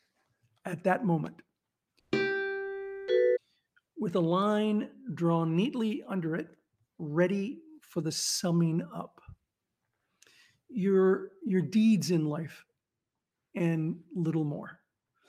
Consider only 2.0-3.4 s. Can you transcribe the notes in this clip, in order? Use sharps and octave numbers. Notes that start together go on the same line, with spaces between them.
G4
F#4 A4 B4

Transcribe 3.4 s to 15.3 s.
with a line drawn neatly under it, ready for the summing up. Your, your deeds in life and little more.